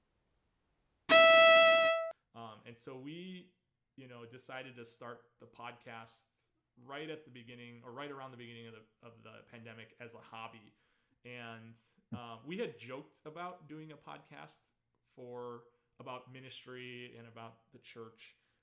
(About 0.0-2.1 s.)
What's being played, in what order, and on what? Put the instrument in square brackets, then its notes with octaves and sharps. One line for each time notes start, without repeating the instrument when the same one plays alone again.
[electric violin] E5